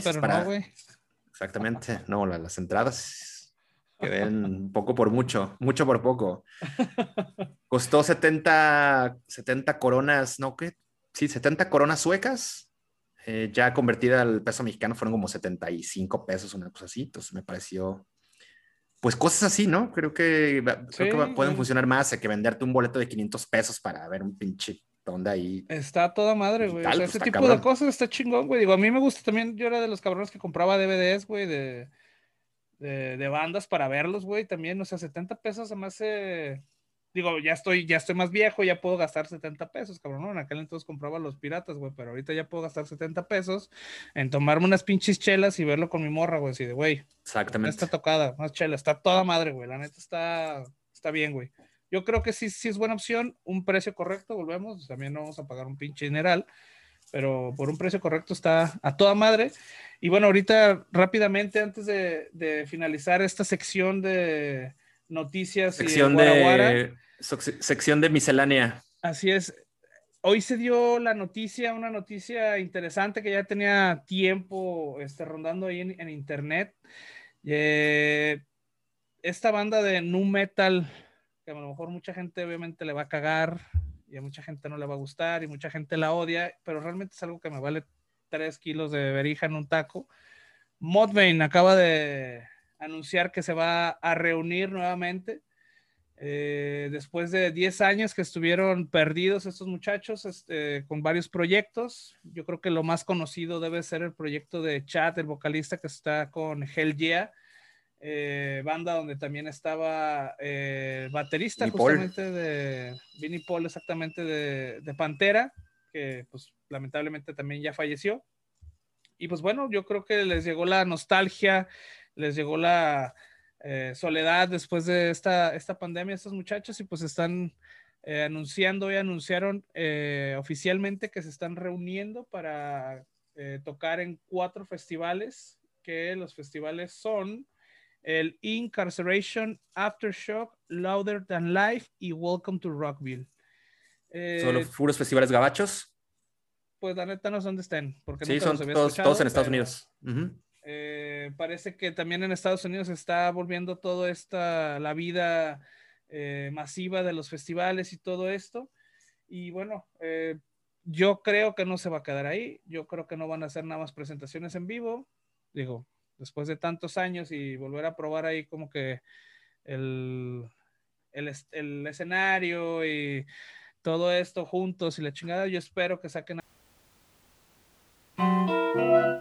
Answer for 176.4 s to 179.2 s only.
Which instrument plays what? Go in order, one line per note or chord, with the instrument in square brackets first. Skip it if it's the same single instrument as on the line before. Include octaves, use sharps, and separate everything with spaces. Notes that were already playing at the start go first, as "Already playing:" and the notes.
[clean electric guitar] F#3 G3 F#5 [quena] C6
[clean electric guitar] E4 [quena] A#4
[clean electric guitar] C#2 B3 [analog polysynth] F4 E5
[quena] F#6